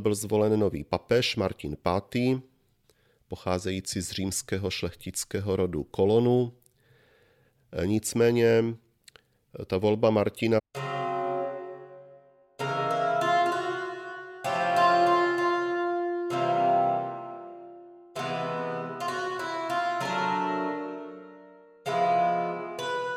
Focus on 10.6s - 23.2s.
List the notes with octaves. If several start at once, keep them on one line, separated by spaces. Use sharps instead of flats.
C#3 F#3 A3 C4
C#3 E3 G#3 A#4
E4
F4
F4
F#4
F3 A3 C#4 E4 G4
F4
F4
F4
C3 E3 G3 A#3
C3 E3 G#3 B3
F4
F#4
E4
F4
F#3 A3 D4 A#4
F3 G#3 B3 E4
B4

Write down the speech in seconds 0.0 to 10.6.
byl zvolen nový papež Martin V., pocházející z římského šlechtického rodu Kolonu. Nicméně ta volba Martina